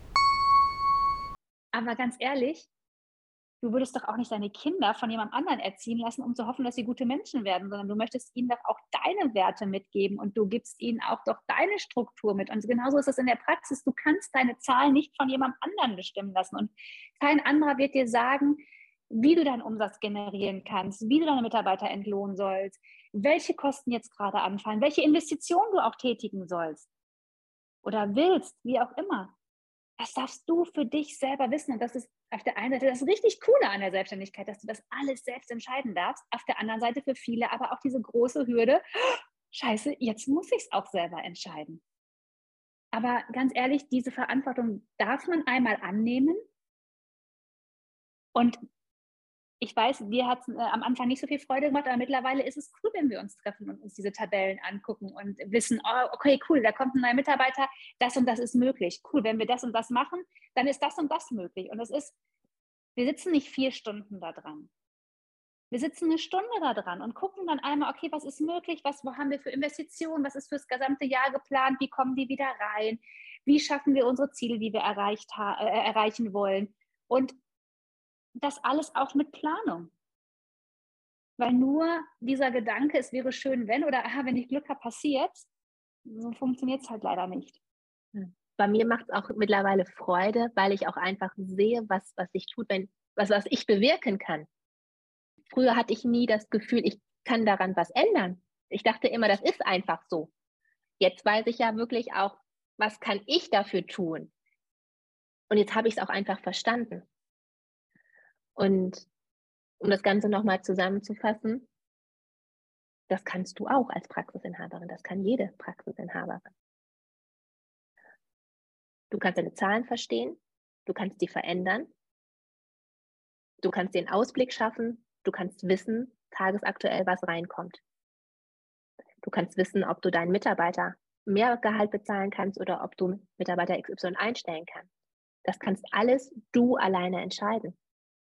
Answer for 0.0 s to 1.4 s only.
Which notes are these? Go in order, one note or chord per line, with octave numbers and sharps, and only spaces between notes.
C#6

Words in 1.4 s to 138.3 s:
Aber ganz ehrlich, du würdest doch auch nicht deine Kinder von jemand anderen erziehen lassen, um zu hoffen, dass sie gute Menschen werden, sondern du möchtest ihnen doch auch deine Werte mitgeben und du gibst ihnen auch doch deine Struktur mit. Und genauso ist es in der Praxis. Du kannst deine Zahlen nicht von jemand anderen bestimmen lassen. Und kein anderer wird dir sagen, wie du deinen Umsatz generieren kannst, wie du deine Mitarbeiter entlohnen sollst, welche Kosten jetzt gerade anfallen, welche Investitionen du auch tätigen sollst oder willst, wie auch immer. Das darfst du für dich selber wissen. Und das ist auf der einen Seite das richtig Coole an der Selbstständigkeit, dass du das alles selbst entscheiden darfst. Auf der anderen Seite für viele aber auch diese große Hürde, scheiße, jetzt muss ich es auch selber entscheiden. Aber ganz ehrlich, diese Verantwortung darf man einmal annehmen. Und ich weiß, dir hat es äh, am Anfang nicht so viel Freude gemacht, aber mittlerweile ist es cool, wenn wir uns treffen und uns diese Tabellen angucken und wissen, oh, okay, cool, da kommt ein neuer Mitarbeiter, das und das ist möglich. Cool, wenn wir das und das machen, dann ist das und das möglich. Und es ist, wir sitzen nicht vier Stunden da dran. Wir sitzen eine Stunde da dran und gucken dann einmal, okay, was ist möglich, was haben wir für Investitionen, was ist fürs gesamte Jahr geplant, wie kommen die wieder rein, wie schaffen wir unsere Ziele, die wir erreicht äh, erreichen wollen. Und das alles auch mit Planung. Weil nur dieser Gedanke, es wäre schön, wenn oder aha, wenn ich Glück habe, passiert, so funktioniert es halt leider nicht. Hm. Bei mir macht es auch mittlerweile Freude, weil ich auch einfach sehe, was, was sich tut, wenn, was, was ich bewirken kann. Früher hatte ich nie das Gefühl, ich kann daran was ändern. Ich dachte immer, das ist einfach so. Jetzt weiß ich ja wirklich auch, was kann ich dafür tun? Und jetzt habe ich es auch einfach verstanden. Und um das Ganze nochmal zusammenzufassen, das kannst du auch als Praxisinhaberin, das kann jede Praxisinhaberin. Du kannst deine Zahlen verstehen, du kannst die verändern, du kannst den Ausblick schaffen, du kannst wissen, tagesaktuell, was reinkommt. Du kannst wissen, ob du deinen Mitarbeiter mehr Gehalt bezahlen kannst oder ob du Mitarbeiter XY einstellen kannst. Das kannst alles du alleine entscheiden.